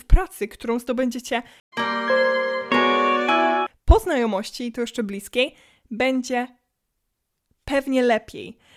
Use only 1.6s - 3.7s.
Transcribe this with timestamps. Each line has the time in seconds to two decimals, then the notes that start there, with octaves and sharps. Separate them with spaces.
1.77 G3 A#3 C6
2.08 C5 G#6
2.72 G#3 B3 F#4 A#4 C#5 D5
3.28 E4 G#5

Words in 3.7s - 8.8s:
po znajomości i to jeszcze bliskiej, będzie pewnie lepiej.